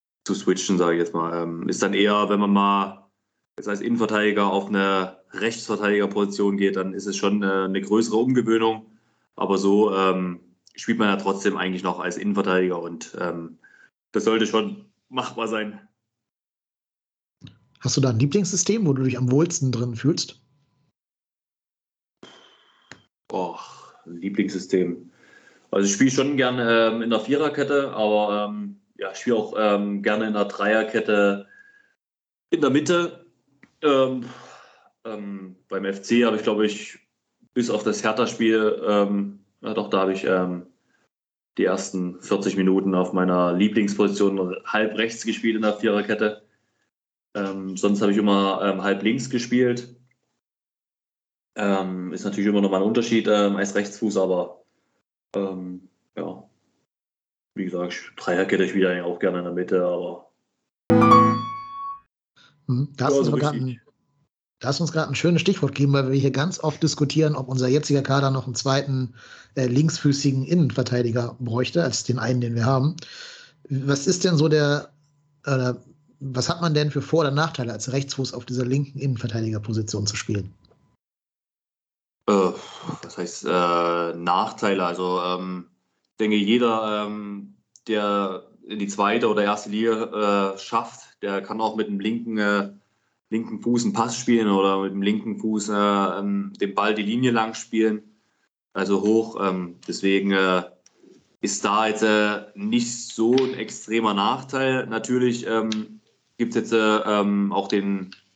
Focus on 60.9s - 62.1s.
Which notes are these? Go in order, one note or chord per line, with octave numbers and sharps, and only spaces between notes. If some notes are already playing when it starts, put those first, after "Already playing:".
Already playing: A2 E3 B3
D6
C#6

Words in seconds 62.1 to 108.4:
Mhm. Da hast, so ein, da hast du uns gerade ein schönes Stichwort gegeben, weil wir hier ganz oft diskutieren, ob unser jetziger Kader noch einen zweiten äh, linksfüßigen Innenverteidiger bräuchte, als den einen, den wir haben. Was ist denn so der, äh, was hat man denn für Vor- oder Nachteile, als Rechtsfuß auf dieser linken Innenverteidigerposition zu spielen? Äh, das heißt äh, Nachteile. Also ähm, ich denke, jeder, ähm, der in die zweite oder erste Liga äh, schafft, der kann auch mit dem linken, äh, linken Fuß einen Pass spielen oder mit dem linken Fuß äh, ähm, den Ball die Linie lang spielen, also hoch. Ähm, deswegen äh, ist da jetzt äh, nicht so ein extremer Nachteil. Natürlich ähm, gibt es jetzt äh, ähm, auch den